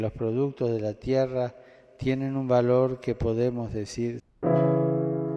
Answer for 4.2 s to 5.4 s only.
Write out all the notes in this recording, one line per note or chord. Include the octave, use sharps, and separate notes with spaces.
C#3 E3 C#4 E4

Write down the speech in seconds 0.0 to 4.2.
los productos de la tierra tienen un valor que podemos decir